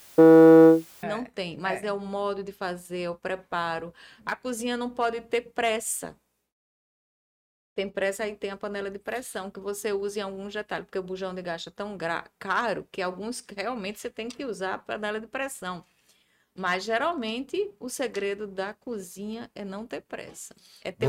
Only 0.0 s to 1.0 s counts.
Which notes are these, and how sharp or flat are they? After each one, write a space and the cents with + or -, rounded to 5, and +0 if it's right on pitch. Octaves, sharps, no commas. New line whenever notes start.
E3 -30